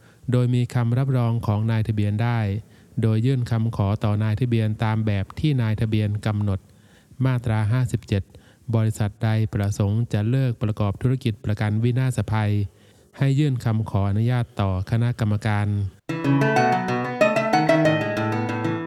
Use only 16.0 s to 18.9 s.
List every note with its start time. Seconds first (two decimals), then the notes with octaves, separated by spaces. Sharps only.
16.09 E3
16.24 C#3
16.41 A3
16.56 B2 F#5
16.72 F#3
16.88 B2
17.04 B3
17.21 A3 D#5
17.36 A3 E5
17.53 D#3 F#5
17.69 D#3 E5
17.85 A2 D#5
18.01 G#3
18.17 A2
18.32 B3
18.49 A2
18.64 E3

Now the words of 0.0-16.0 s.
โดยมีคำรับรองของนายทะเบียนได้โดยยื่นคำขอต่อนายทะเบียนตามแบบที่นายทะเบียนกำหนดมาตรา 57 บริษัทใดประสงค์จะเลิกประกอบธุรกิจประกันวินาศภัย ให้ยื่นคำขออนุญาตต่อคณะกรรมการ